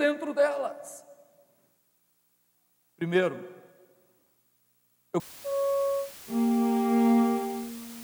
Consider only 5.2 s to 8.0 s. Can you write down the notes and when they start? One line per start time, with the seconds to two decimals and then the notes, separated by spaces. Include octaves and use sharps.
5.46 C#5
6.30 A#3 G4